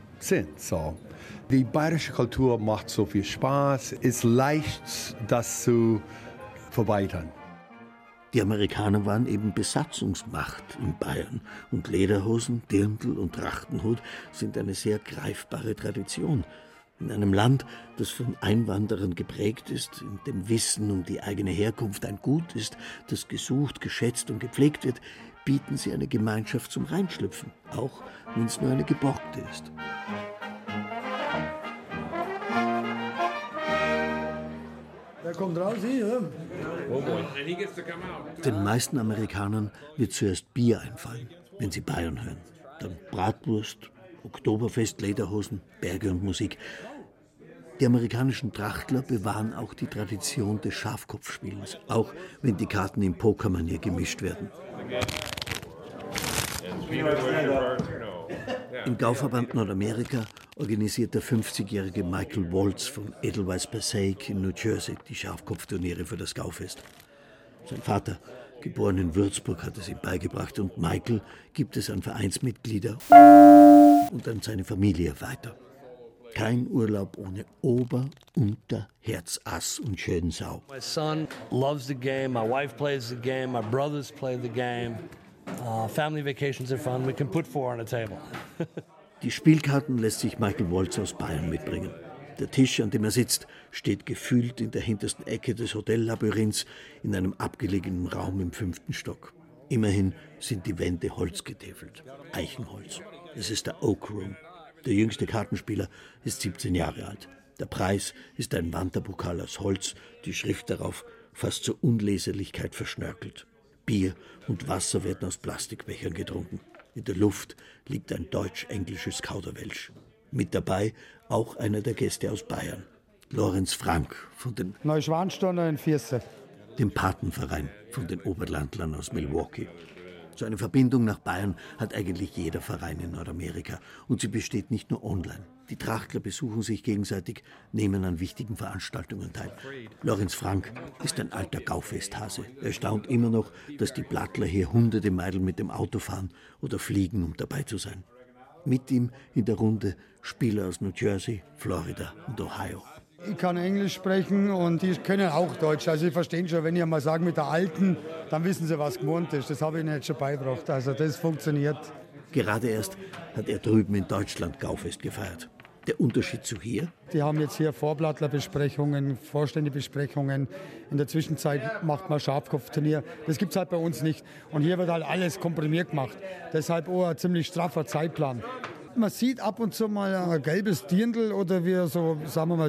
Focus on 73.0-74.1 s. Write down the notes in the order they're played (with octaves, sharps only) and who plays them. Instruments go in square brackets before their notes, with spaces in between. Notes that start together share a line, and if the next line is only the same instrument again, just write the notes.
[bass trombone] D4 [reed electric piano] F5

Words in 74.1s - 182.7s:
und an seine Familie weiter. Kein Urlaub ohne Ober-, Unter-, Herzass und Schönsau. My son loves the game, my wife plays the game, my brothers play the game. Uh, family vacations are fun. We can put four on a table. Die Spielkarten lässt sich Michael Wolz aus Bayern mitbringen. Der Tisch, an dem er sitzt, steht gefühlt in der hintersten Ecke des Hotellabyrinths in einem abgelegenen Raum im fünften Stock. Immerhin sind die Wände holzgetäfelt. Eichenholz. Es ist der Oak Room. Der jüngste Kartenspieler ist 17 Jahre alt. Der Preis ist ein Wanderpokal aus Holz, die Schrift darauf fast zur Unleserlichkeit verschnörkelt. Bier und Wasser werden aus Plastikbechern getrunken. In der Luft liegt ein deutsch-englisches Kauderwelsch. Mit dabei auch einer der Gäste aus Bayern, Lorenz Frank von den Neuschwansteiner in Vierse. dem Patenverein von den Oberlandlern aus Milwaukee. So eine Verbindung nach Bayern hat eigentlich jeder Verein in Nordamerika. Und sie besteht nicht nur online. Die Trachtler besuchen sich gegenseitig, nehmen an wichtigen Veranstaltungen teil. Lorenz Frank ist ein alter Gaufesthase. Er staunt immer noch, dass die Blattler hier hunderte Meilen mit dem Auto fahren oder fliegen, um dabei zu sein. Mit ihm in der Runde Spieler aus New Jersey, Florida und Ohio. Ich kann Englisch sprechen und die können auch Deutsch. Also ich verstehe schon, wenn ich mal sage mit der Alten, dann wissen sie, was gemeint ist. Das habe ich ihnen jetzt schon beigebracht. Also das funktioniert. Gerade erst hat er drüben in Deutschland Gaufest gefeiert. Der Unterschied zu hier? Die haben jetzt hier Vorblattlerbesprechungen, Vorständebesprechungen. In der Zwischenzeit macht man Schafkopfturnier. Das gibt es halt bei uns nicht. Und hier wird halt alles komprimiert gemacht. Deshalb auch ein ziemlich straffer Zeitplan. Man sieht ab und zu mal ein gelbes Dirndl oder wie so, sagen wir mal,